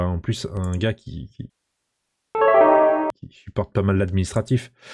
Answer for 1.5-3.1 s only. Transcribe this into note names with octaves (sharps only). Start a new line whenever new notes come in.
A4
C#5
E5
G4
D#4